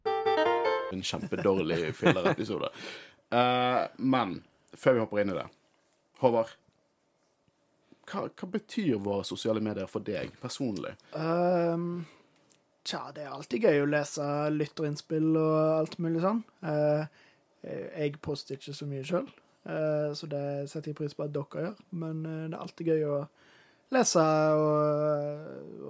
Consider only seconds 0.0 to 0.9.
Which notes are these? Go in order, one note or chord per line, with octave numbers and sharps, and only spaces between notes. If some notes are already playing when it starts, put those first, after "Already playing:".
G4 A4
G4 A4
D#4
F4 A#4
A4 C5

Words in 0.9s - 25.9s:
bli en kjempedårlig fillerepisode. Uh, men før vi hopper inn i det Håvard, hva, hva betyr våre sosiale medier for deg personlig? Um, tja, det er alltid gøy å lese lytterinnspill og alt mulig sånn. Uh, jeg poster ikke så mye sjøl, så det setter jeg pris på at dere gjør. Men det er alltid gøy å lese og,